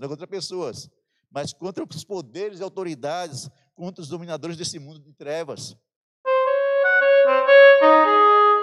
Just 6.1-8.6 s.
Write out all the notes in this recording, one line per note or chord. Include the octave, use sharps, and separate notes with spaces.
C5
C#5
F#5
C#5
C4
C#5
D#4
G#4